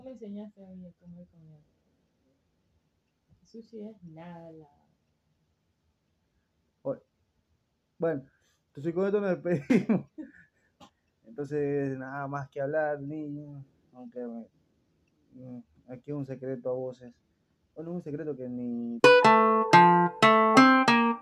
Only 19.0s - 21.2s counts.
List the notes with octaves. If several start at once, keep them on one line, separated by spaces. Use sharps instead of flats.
B4
A3
F3
A3
C4
A#3